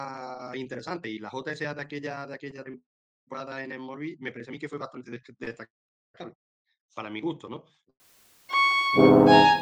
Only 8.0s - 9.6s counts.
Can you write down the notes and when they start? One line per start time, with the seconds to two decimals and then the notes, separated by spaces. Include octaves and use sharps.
8.51 C#6
8.95 E2 G#2 C3
9.27 G#5 A#5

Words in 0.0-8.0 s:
interesantes. Y la JSA de aquella, de aquella temporada en el Morbi me parece a mí que fue bastante destacable, para mi gusto, ¿no?